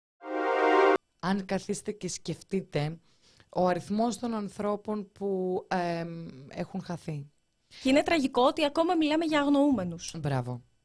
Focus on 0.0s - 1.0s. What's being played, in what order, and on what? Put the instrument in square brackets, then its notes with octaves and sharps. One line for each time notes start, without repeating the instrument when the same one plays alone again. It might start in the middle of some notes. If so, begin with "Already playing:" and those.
[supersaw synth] D#4 F#4 G4 A#4 C5 F5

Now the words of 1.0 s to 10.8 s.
αν καθίσετε και σκεφτείτε, ο αριθμός των ανθρώπων που ε, έχουν χαθεί. Και είναι τραγικό ότι ακόμα μιλάμε για αγνοούμενους. Μπράβο.